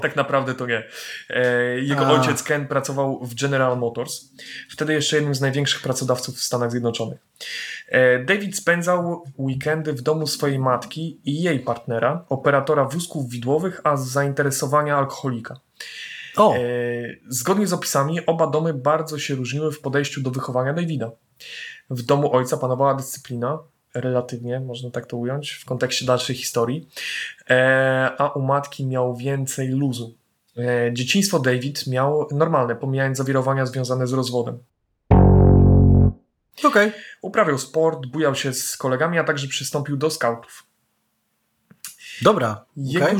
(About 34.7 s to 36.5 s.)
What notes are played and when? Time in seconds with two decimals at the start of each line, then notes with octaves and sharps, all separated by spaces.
35.11 F#1